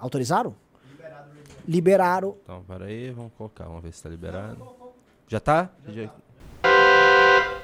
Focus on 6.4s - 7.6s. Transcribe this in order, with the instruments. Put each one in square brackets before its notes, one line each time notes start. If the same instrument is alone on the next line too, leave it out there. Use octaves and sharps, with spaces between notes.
[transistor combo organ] G4 B4 C5 F5 F#5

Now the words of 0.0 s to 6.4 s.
Autorizaram? Liberaram. Então, peraí, vamos colocar, vamos ver se tá liberado. Já tá? Já-